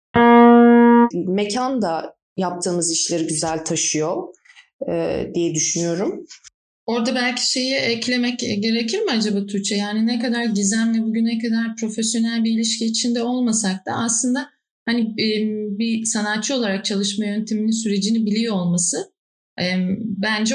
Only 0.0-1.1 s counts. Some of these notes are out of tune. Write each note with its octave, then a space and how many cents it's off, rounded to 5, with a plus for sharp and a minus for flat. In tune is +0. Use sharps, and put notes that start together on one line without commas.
A#3 +30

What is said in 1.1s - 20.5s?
mekan da yaptığımız işleri güzel taşıyor e, diye düşünüyorum. Orada belki şeyi eklemek gerekir mi acaba Tuğçe? Yani ne kadar gizemli bugüne kadar profesyonel bir ilişki içinde olmasak da aslında hani bir sanatçı olarak çalışma yönteminin sürecini biliyor olması bence